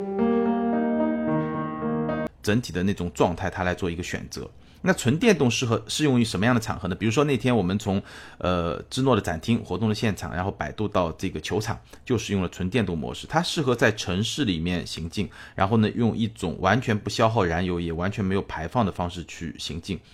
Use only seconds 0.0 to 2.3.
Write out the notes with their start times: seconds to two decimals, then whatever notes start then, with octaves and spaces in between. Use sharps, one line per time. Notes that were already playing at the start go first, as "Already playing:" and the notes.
Already playing: G3
0.19 A#3
0.46 A#3
0.73 D#4
1.00 D#4
1.27 D#3
1.54 D#3
1.82 A#3
2.09 D#4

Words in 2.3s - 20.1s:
整体的那种状态，它来做一个选择。那纯电动适合适用于什么样的场合呢？比如说那天我们从呃芝诺的展厅活动的现场，然后摆渡到这个球场，就是用了纯电动模式。它适合在城市里面行进，然后呢用一种完全不消耗燃油，也完全没有排放的方式去行进。